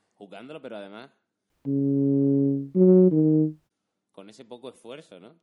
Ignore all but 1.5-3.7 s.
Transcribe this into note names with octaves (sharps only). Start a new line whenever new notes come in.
C#3
F#3
D#3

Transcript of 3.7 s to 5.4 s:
con ese poco esfuerzo, ¿no?